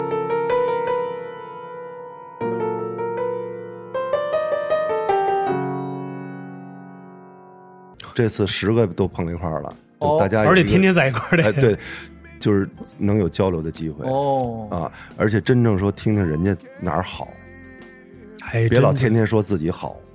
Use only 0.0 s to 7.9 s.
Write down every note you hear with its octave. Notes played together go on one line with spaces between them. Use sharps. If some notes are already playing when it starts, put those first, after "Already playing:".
Already playing: C#3 F3 A4 A#4
A4
A#4
B4
A#4
B4
A#2 F#3 A#4
A#4
A4
A4
A#4
B4
C5
D5
D#5
D5
D#5
A4
G4
G4
C#3 F#3 F#4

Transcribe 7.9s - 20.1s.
这次十个都碰在一块儿了，哦就大家有一个而且天天在一块儿的，哎对，就是能有交流的机会哦，啊，而且真正说听听人家哪儿好，哎，别老天天说自己好，